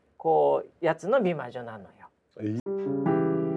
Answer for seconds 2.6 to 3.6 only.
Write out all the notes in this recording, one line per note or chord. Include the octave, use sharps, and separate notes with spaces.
G3
C#3
E3 G4